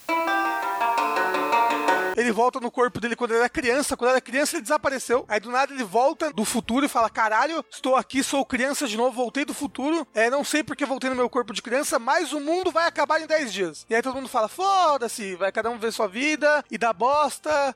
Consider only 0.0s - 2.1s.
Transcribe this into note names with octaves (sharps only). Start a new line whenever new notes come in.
E4
G4
A#3
G3
A#3
D3
F#3
D3
A#3
D3
F#3